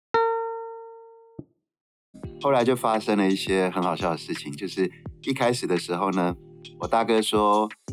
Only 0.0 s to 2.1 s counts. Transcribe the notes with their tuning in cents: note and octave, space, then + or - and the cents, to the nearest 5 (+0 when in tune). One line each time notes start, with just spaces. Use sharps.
A#4 -40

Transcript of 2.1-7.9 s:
后来就发生了一些很好笑的事情，就是一开始的时候呢，我大哥说